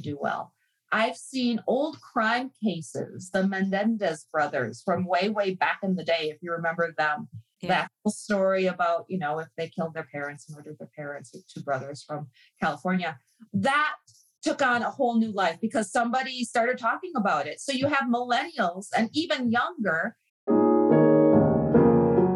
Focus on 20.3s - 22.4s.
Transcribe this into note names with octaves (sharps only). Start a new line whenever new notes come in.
A#2 G#3 D#4 G#4 C#5
D#3 A#3 D#4 G#4 C#5
F1 D#2 C#3
F2 C#3 F3 A#3
F#3